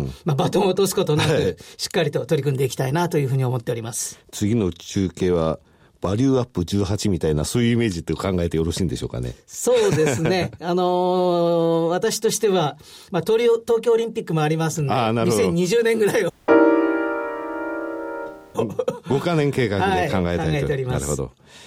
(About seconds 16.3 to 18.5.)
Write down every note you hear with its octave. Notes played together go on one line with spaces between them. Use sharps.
C#4 D#4 E4 G4 A#4 D5